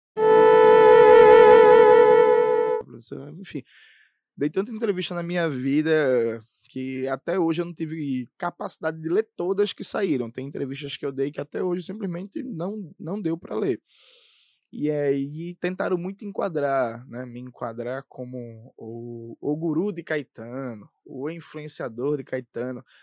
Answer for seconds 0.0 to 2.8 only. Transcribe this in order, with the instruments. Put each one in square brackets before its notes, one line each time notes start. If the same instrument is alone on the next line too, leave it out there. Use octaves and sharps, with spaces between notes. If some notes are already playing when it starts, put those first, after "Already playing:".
[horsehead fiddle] A4 B4